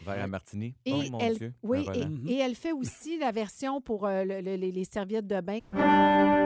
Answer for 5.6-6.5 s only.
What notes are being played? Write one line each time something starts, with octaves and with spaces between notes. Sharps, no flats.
G3 D4